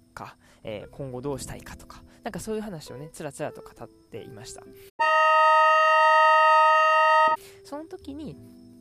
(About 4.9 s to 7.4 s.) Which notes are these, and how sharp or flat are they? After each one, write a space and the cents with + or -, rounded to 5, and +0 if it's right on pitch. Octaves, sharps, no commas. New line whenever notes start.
D#5 +20 A#5 -20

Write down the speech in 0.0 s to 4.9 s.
か、えー、今後どうしたいかとか、なんかそういう話をね、つらつらと語っていました。